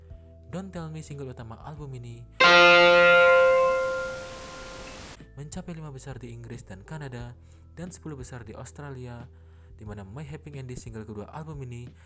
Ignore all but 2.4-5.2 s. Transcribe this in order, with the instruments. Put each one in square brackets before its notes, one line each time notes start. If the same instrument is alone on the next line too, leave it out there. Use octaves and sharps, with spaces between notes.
[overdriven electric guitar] C5 F5